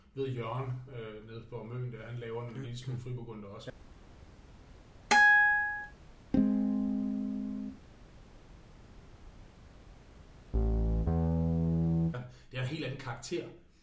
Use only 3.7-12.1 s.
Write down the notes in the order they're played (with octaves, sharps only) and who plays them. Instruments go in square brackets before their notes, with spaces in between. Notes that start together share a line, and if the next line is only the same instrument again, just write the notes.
[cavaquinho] G#5
[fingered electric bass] G#3 C4
[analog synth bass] A1
E2